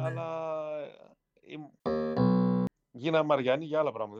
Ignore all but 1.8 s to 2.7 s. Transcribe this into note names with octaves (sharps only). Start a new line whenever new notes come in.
D#2
B1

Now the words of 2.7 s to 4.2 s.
γίναμε Αριανοί για άλλα πράγματα.